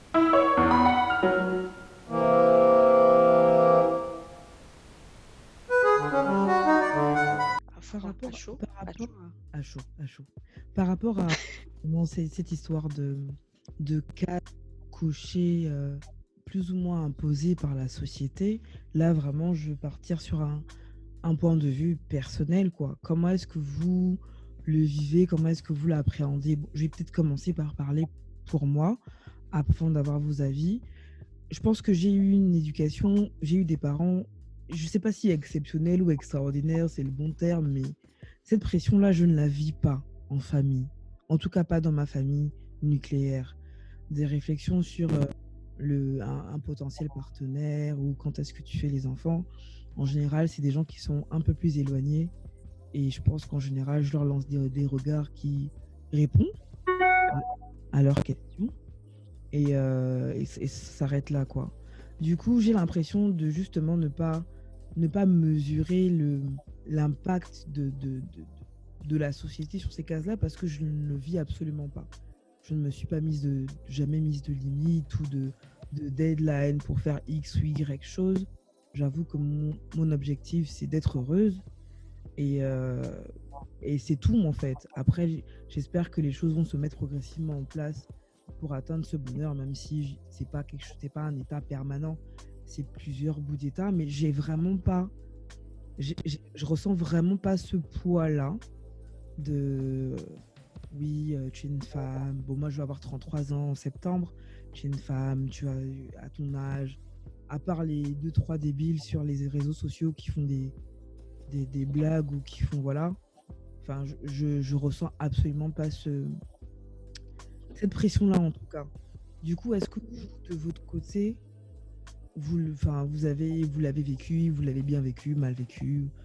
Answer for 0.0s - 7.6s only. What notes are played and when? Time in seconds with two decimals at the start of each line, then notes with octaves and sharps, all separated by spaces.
0.14 E4
0.33 C#5
0.57 E2
0.71 B5
0.86 F#5
1.10 F6
1.23 F#3
2.08 C3 E3 A#3
5.70 B4
5.84 G#4
5.97 D3
6.11 C#4
6.25 G3
6.47 F#4
6.65 D#4
6.80 D5
6.93 D3
7.15 F#5
7.27 G#2
7.39 B5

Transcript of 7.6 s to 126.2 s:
à, par rapport, à chaud. Par rapport à, chaud. à, chaud, Par rapport à cette histoire de, de cas couchés euh, plus ou moins imposés par la société, là vraiment je veux partir sur un, un point de vue personnel. quoi. Comment est-ce que vous le vivez? Comment est-ce que vous l'appréhendez? Je vais peut-être commencer par parler pour moi, afin d'avoir vos avis. Je pense que j'ai eu une éducation, j'ai eu des parents, je ne sais pas si exceptionnel ou extraordinaire, c'est le bon terme, mais cette pression-là, je ne la vis pas en famille. En tout cas, pas dans ma famille nucléaire. Des réflexions sur euh, le, un, potentiel partenaire ou quand est-ce que tu fais les enfants. En général, c'est des gens qui sont un peu plus éloignés et je pense qu'en général, je leur lance des, regards qui répondent à, leurs questions. Euh, et, ça s'arrête là, quoi. Du coup, j'ai l'impression de justement ne pas, ne pas mesurer l'impact de, de, de, de, la société sur ces cases-là parce que je ne le vis absolument pas. Je ne me suis pas mise de, jamais mise de limite ou de, de deadline pour faire X ou Y chose. J'avoue que mon, objectif, c'est d'être heureuse et, euh, et c'est tout en fait. Après, j'espère que les choses vont se mettre progressivement en place pour atteindre ce bonheur, même si pas quelque chose, c'est pas un état permanent, c'est plusieurs bouts d'état. Mais j'ai vraiment pas, je ressens vraiment pas ce poids-là de oui, euh, tu es une femme. Bon, moi, je vais avoir 33 ans en septembre. Tu es une femme, tu as à ton âge. À part les deux, trois débiles sur les réseaux sociaux qui font des, des, blagues ou qui font voilà. Enfin, je, je, ressens absolument pas ce, cette pression-là en tout cas. Du coup, est-ce que de votre côté, vous, enfin, vous avez, vous l'avez vécu, vous l'avez bien vécu, mal vécu,